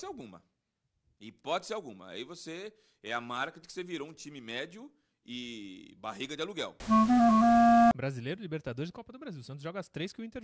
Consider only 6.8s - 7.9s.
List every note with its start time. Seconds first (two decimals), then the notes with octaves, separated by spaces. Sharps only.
6.89 A3
7.08 B3
7.19 A#3
7.30 A3
7.42 A#3